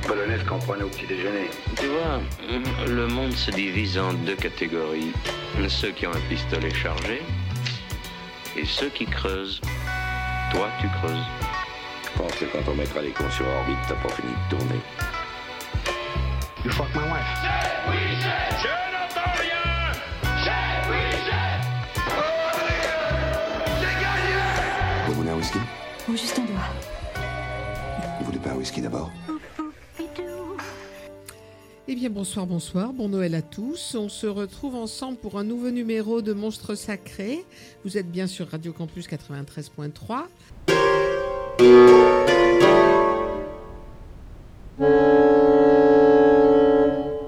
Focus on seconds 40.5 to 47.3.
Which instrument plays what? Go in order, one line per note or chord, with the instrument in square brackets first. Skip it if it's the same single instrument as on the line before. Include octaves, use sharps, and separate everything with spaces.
[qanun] G4 A#4 C5 C#5
B2 A#4
A4 A#4 C#5
F4 B4 D5
G3 A3 D#4 C#5
[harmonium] D3 C#4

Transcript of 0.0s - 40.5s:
polonaise qu'on prenait au petit déjeuner. Tu vois, le monde se divise en deux catégories. Ceux qui ont un pistolet chargé et ceux qui creusent. Toi, tu creuses. Je pense que quand on mettra les cons sur orbite, t'as pas fini de tourner. You fuck my wife. Vous voulez un whisky? Oh, juste un doigt. Vous voulez pas un whisky d'abord? Eh bien bonsoir, bonsoir, bon Noël à tous. On se retrouve ensemble pour un nouveau numéro de Monstres Sacrés. Vous êtes bien sur Radio Campus 93.3.